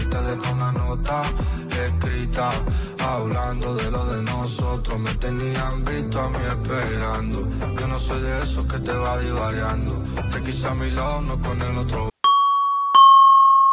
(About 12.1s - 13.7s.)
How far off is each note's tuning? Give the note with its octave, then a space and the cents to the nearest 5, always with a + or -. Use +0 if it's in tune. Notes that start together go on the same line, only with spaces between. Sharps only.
C#6 +20
C#6 -40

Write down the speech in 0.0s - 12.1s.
y te dejo una nota escrita hablando de lo de nosotros. Me tenían visto a mí esperando. Yo no soy de esos que te va divariando. Te quise a mi lado no con el otro